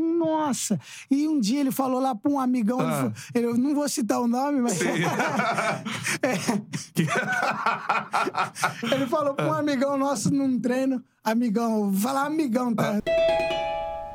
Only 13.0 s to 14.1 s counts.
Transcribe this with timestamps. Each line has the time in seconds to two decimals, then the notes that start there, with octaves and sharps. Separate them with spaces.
13.07 E5
13.18 D6
13.28 G#5
13.39 G#5
13.50 D5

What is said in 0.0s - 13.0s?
nossa. E um dia ele falou lá pra um amigão, ele falou- ele- eu não vou citar o nome, mas. Ele falou pra um amigão nosso num treino, amigão, vou falar amigão, tá?